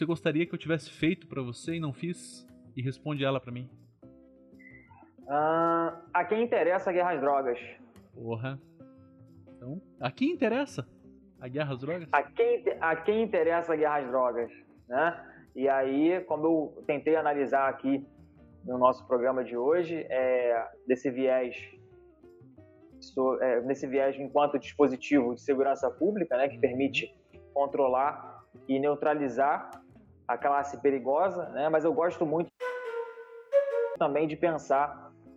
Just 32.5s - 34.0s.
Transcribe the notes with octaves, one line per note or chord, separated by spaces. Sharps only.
B4
A#4
C#5
A#4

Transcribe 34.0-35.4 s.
também de pensar